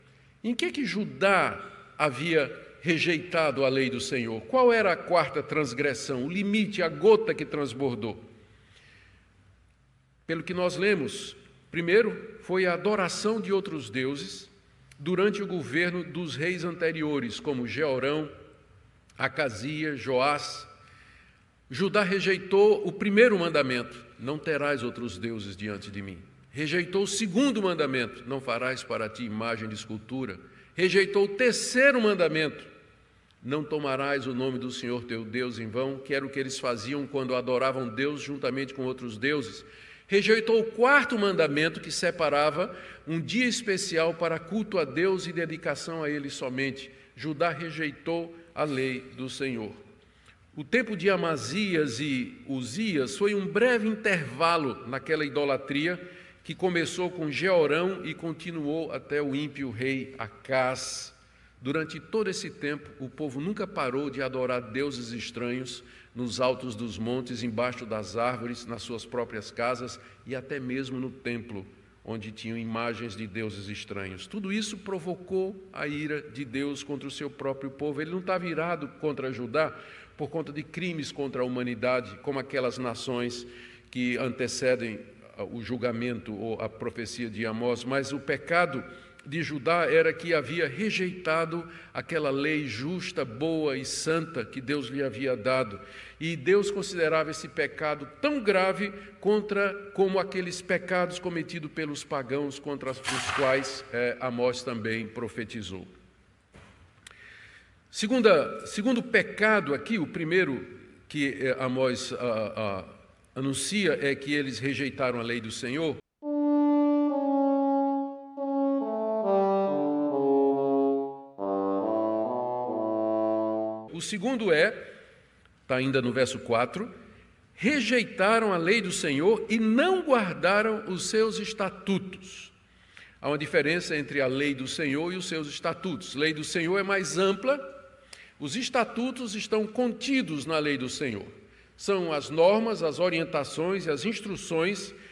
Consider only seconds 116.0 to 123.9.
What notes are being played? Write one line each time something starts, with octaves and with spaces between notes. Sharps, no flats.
D4
C#4
C#4
A3
G3
D3
C#3
C#3
G2
A2
B2
A2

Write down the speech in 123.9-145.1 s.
O segundo é, está ainda no verso 4, rejeitaram a lei do Senhor e não guardaram os seus estatutos. Há uma diferença entre a lei do Senhor e os seus estatutos. A lei do Senhor é mais ampla, os estatutos estão contidos na lei do Senhor. São as normas, as orientações e as instruções